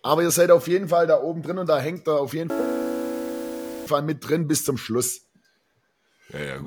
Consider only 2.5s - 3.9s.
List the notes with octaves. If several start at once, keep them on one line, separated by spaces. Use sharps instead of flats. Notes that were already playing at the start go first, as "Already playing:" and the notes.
Already playing: C#4 E4 A4
B3